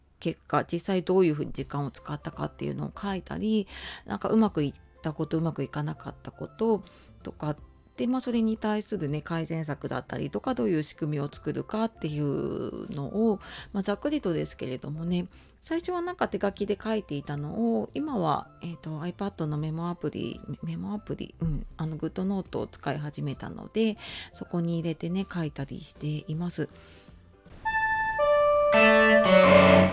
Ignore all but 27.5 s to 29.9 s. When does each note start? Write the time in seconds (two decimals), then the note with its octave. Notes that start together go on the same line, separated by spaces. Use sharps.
27.65 A5
28.19 D5
28.74 A3
29.25 F#3
29.44 F#2 D3 C5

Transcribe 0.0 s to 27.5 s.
結果実際どういうふうに時間を使ったかっていうのを書いたりなんかうまくいったことうまくいかなかったこととかで、まあ、それに対するね改善策だったりとかどういう仕組みを作るかっていうのを、まあ、ざっくりとですけれどもね 最初はなんか手書きで書いていたのを今は、えーと、iPad のメモアプリメモアプリ、うん、あのグッドノートを使い始めたので そこに入れてね書いたりしています。